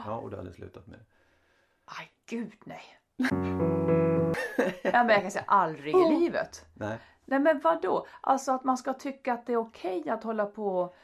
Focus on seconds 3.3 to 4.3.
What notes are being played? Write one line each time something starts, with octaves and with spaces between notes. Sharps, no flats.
F#2
E3
E3
E3